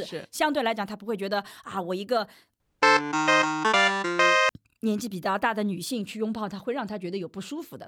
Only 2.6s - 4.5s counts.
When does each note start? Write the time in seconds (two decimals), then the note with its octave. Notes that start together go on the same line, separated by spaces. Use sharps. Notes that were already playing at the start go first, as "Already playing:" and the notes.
2.82 D3 A4 C5
3.13 D#3
3.28 C5 D#5
3.43 D#3
3.64 A3
3.73 G3 D5 F5
4.04 F3
4.19 C5 D#5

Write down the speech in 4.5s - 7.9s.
年纪比较大的女性去拥抱他，会让他觉得有不舒服的。